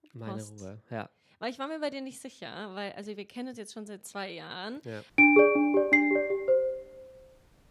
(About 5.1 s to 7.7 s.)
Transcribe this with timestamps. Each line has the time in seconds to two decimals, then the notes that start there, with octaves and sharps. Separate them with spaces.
5.18 D4 D7
5.36 G#4 D5
5.55 D4
5.74 G4 D5
5.92 D4 C7
6.11 G4 D5
6.30 G4
6.48 C5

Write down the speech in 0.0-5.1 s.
meine Brauchst- Ruhe. Ja. Weil ich war mir bei dir nicht sicher, weil, also wir kennen uns jetzt schon seit zwei Jahren, Ja.